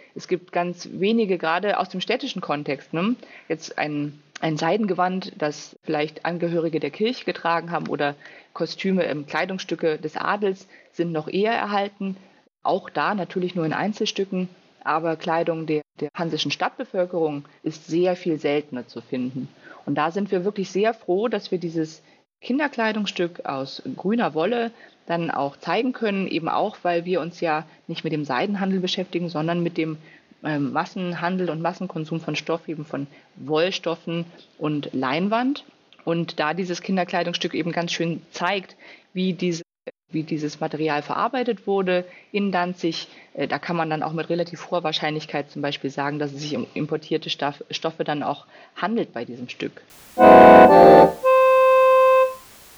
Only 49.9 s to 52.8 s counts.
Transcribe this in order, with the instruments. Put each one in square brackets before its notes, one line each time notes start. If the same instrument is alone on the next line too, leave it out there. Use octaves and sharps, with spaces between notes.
[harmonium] F#2 G#3 B3 E4 C5 F#5
D#2 F3 D4 G4 D5 A5
C5